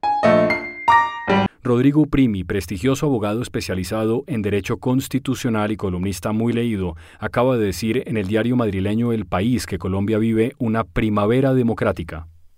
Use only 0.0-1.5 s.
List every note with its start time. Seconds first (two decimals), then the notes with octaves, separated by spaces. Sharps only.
0.03 G#5
0.23 A#1 A3 D#5
0.50 C7
0.88 A#5 D6 A#6
1.27 G#1 G3